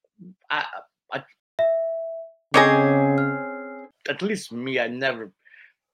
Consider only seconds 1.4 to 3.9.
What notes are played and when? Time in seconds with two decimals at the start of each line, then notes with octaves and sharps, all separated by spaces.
1.59 E5
2.54 C#3 C4 C#4 G#4 C#5 D#5 A#5 D6
3.18 F6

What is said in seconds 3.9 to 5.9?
at least me, I never